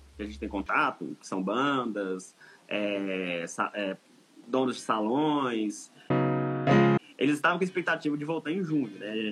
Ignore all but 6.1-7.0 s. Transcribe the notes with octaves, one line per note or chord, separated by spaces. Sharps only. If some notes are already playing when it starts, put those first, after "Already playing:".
Already playing: C#3 F#3 B3 D#4
C#3 F3 G#3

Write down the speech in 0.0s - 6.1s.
que a gente tem contato, que são bandas, é, é, donos de salões,